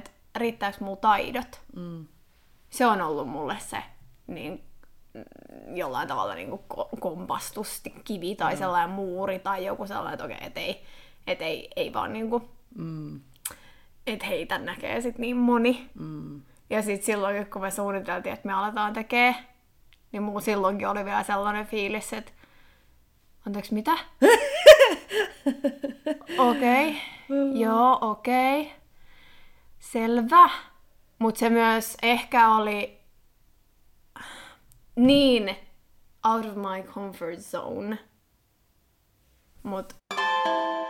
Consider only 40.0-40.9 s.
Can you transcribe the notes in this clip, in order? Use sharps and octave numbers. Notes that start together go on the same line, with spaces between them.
D6
C5 A5 C6
E4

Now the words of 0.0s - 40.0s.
että riittääkö mulla taidot. Mm. Se on ollut mulle se niin, mm, jollain tavalla niin kuin kompastus, kivi tai sellainen muuri tai joku sellainen, että okei, et ei, et ei, ei vaan niin kuin, Mm. et heitä näkee sit niin moni. Mm. Ja sitten silloin, kun me suunniteltiin, että me aletaan tekee, niin mulla silloinkin oli vielä sellainen fiilis, että anteeksi, mitä? Okei, okay. joo, okei, okay. selvä. Mutta se myös ehkä oli niin out of my comfort zone. Mutta